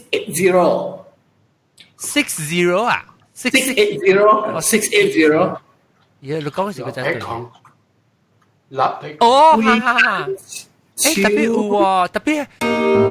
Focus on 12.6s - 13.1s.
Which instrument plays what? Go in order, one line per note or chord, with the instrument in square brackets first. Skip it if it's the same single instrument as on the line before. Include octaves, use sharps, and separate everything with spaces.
[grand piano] A#3 [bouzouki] D#4 G4
[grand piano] A2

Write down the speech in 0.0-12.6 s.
eight zero. Six zero à? Six eight zero. Ờ, six eight zero. Yeah lúc đó gì cái trái oh ha ha ha eh tapi wow tapi